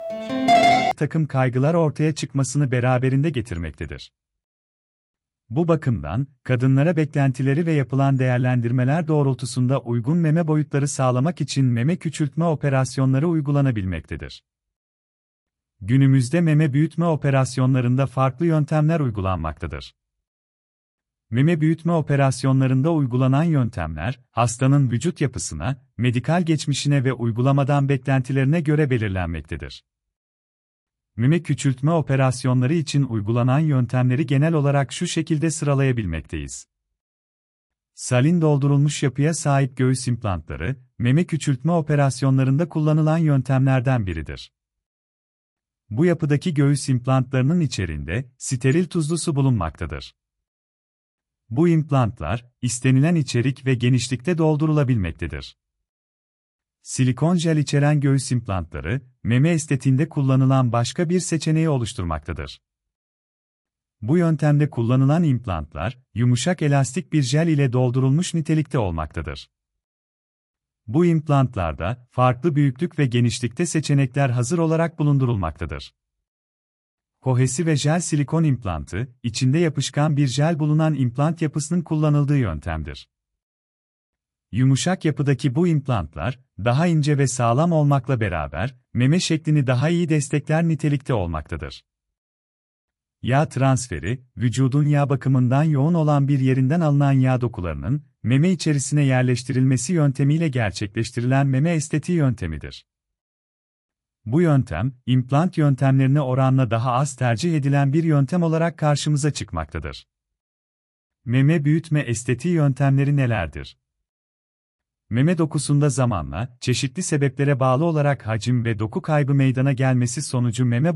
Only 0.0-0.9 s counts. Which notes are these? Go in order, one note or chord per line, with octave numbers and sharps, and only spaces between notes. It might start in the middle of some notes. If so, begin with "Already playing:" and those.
Already playing: E5
A3
C4
A3 F5
E5
F5
C3 F#5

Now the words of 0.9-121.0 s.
takım kaygılar ortaya çıkmasını beraberinde getirmektedir. Bu bakımdan, kadınlara beklentileri ve yapılan değerlendirmeler doğrultusunda uygun meme boyutları sağlamak için meme küçültme operasyonları uygulanabilmektedir. Günümüzde meme büyütme operasyonlarında farklı yöntemler uygulanmaktadır. Meme büyütme operasyonlarında uygulanan yöntemler, hastanın vücut yapısına, medikal geçmişine ve uygulamadan beklentilerine göre belirlenmektedir. Meme küçültme operasyonları için uygulanan yöntemleri genel olarak şu şekilde sıralayabilmekteyiz. Salin doldurulmuş yapıya sahip göğüs implantları, meme küçültme operasyonlarında kullanılan yöntemlerden biridir. Bu yapıdaki göğüs implantlarının içerisinde steril tuzlu su bulunmaktadır. Bu implantlar, istenilen içerik ve genişlikte doldurulabilmektedir. Silikon jel içeren göğüs implantları, meme estetiğinde kullanılan başka bir seçeneği oluşturmaktadır. Bu yöntemde kullanılan implantlar, yumuşak elastik bir jel ile doldurulmuş nitelikte olmaktadır. Bu implantlarda, farklı büyüklük ve genişlikte seçenekler hazır olarak bulundurulmaktadır. Kohesi ve jel silikon implantı, içinde yapışkan bir jel bulunan implant yapısının kullanıldığı yöntemdir. Yumuşak yapıdaki bu implantlar, daha ince ve sağlam olmakla beraber, meme şeklini daha iyi destekler nitelikte olmaktadır. Yağ transferi, vücudun yağ bakımından yoğun olan bir yerinden alınan yağ dokularının, meme içerisine yerleştirilmesi yöntemiyle gerçekleştirilen meme estetiği yöntemidir. Bu yöntem, implant yöntemlerine oranla daha az tercih edilen bir yöntem olarak karşımıza çıkmaktadır. Meme büyütme estetiği yöntemleri nelerdir? Meme dokusunda zamanla, çeşitli sebeplere bağlı olarak hacim ve doku kaybı meydana gelmesi sonucu meme